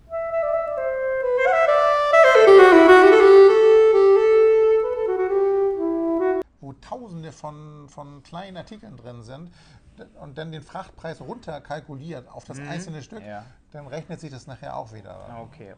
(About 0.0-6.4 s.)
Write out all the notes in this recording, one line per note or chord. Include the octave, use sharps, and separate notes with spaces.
E5
E5
D5
E5
D5
C5
B4
C5
F#5
E5
D5
E5
C5
A4
G4
F#4
E4
F#4
G4
A4
G4
A4
G4
A4
B4
A4
F#4
F#4
G4
E4
F#4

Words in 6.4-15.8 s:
wo tausende von, von kleinen Artikeln drin sind, und dann den Frachtpreis runterkalkuliert auf das mhm, einzelne Stück, ja. dann rechnet sich das nachher auch wieder. Ah, okay.